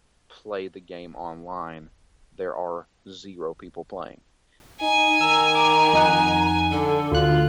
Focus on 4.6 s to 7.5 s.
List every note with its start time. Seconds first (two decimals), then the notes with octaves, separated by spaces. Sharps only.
4.81 D#4 G#5
5.21 D#3 A#5 E6
5.55 D6
5.93 F2 D#4 F#5
6.71 D3 A4
7.12 D2 D3 F4 F#6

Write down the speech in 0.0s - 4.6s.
play the game online, there are zero people playing,